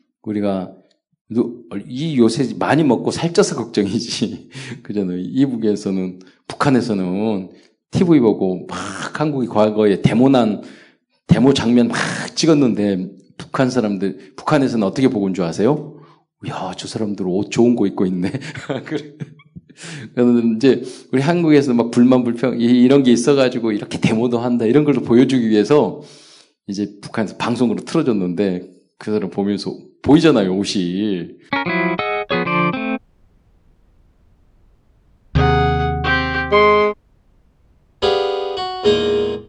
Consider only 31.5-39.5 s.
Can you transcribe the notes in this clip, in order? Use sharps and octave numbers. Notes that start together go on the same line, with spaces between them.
C#4 A#4
F3 F#3 E4
G#4 D#5 F#5 E6
F3 B3 G#4 C#5
D3 F3 C5 D5
A3 C4
D#2 C3 G#4 F#5
C4 G4
G#3 C6
B3 D4 G4 G#4 F5
F#4
E2 A#2 G#3 A#3 D#4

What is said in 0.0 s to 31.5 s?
우리가, 이 요새 많이 먹고 살쪄서 걱정이지. 그잖아요. 이북에서는, 북한에서는 TV 보고 막 한국이 과거에 데모난 데모 장면 막 찍었는데 북한 사람들 북한에서는 어떻게 보고 온 줄 아세요? 야, 저 사람들 옷 좋은 거 입고 있네. 그래. 그러면 이제 우리 한국에서 막 불만 불평 이런 게 있어가지고 이렇게 데모도 한다 이런 걸 보여주기 위해서 이제 북한에서 방송으로 틀어줬는데 그 사람 보면서 보이잖아요 옷이